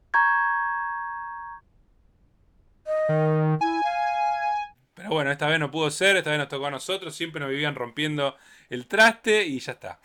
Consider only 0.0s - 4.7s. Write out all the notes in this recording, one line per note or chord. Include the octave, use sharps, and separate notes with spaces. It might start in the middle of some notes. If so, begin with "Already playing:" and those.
A#5 C#6 G6 G#6
D#5
D#3
E4 G#5
F5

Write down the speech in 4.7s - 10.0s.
Pero bueno, esta vez no pudo ser, esta vez nos tocó a nosotros, siempre nos vivían rompiendo el traste y ya está.